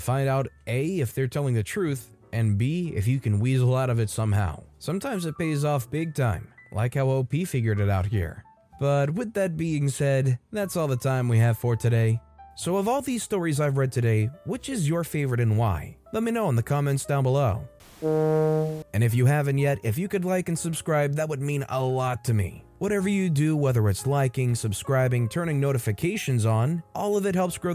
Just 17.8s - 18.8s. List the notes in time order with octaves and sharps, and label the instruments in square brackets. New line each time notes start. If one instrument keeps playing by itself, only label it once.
[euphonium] D#3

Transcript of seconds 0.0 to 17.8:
find out A, if they're telling the truth, and B, if you can weasel out of it somehow. Sometimes it pays off big time, like how OP figured it out here. But with that being said, that's all the time we have for today. So, of all these stories I've read today, which is your favorite and why? Let me know in the comments down below.